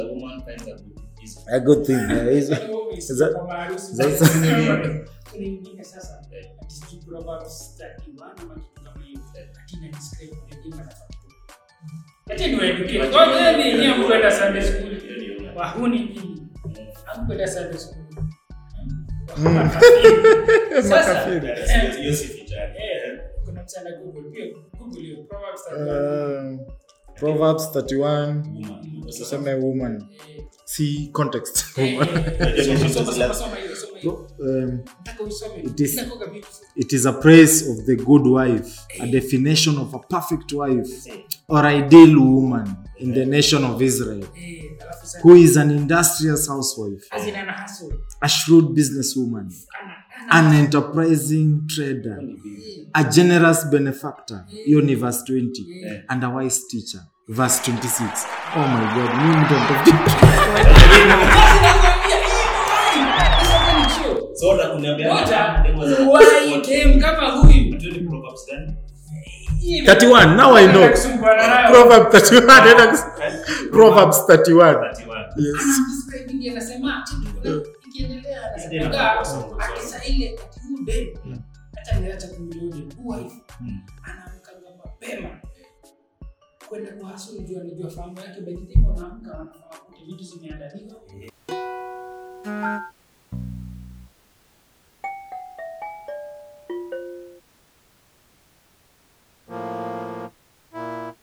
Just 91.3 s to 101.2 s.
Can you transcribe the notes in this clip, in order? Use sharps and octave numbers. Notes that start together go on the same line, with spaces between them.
F#4 B4
G#3
A5 F6 G6
B1
G5
F#5
E5
G#5
D5
F4
C5
A2 F3 A#3
A#2 E4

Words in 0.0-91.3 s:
a woman finds a good is- a good thing eh, hizo Za- za- za- Kunaingine sasa ati sijui Proverbs 31 ama kitu kama hiyo ati ina describe vile jema na Ati ni waeduke. Kwa hiyo ni yenyewe mkwenda Sunday school. Wahuni nini? Hamkwenda Sunday school. Mm. Sasa Hiyo- si vijana. kuna msana Google pia Google hiyo Proverbs 31. Proverbs 31 Woman. tuseme woman. Si context. Woman. um, it is it is a praise of the good wife a definition of a perfect wife or ideal woman in the nation of israel. Alafu sasa- who is an industrious housewife? As in ana hustle. a shrewd businesswoman. Ana- ana- an enterprising trader. A generous benefactor. Hiyo ni verse 20 Eh. and a wise teacher. Verse 26 oh my god Proverbs 31 now i know. Proverb 31 proverbs 31 31. yes Describing anasema, ikiendelea Ndio, anasema, nasoma, akisa ile ati huyu dem, hata niacha kumjua dem, huyu wife, anaamkanga mapema. Kwenda kwa hustle, juu anajua fahamu yake by wanaamka wanafaa kute vitu zimeandaliwa.